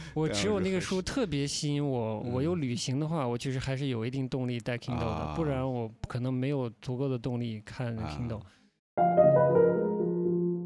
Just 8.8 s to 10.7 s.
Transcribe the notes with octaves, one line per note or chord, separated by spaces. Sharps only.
F3 F5
D#5
C#3
B4
F3
A#4
G#3
F3
F3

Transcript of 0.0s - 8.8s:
我只有那个书特别吸引我，我嗯有旅行的话，我其实还是有一定动力带 Kindle 的，啊不然我可能没有足够的动力看啊 Kindle。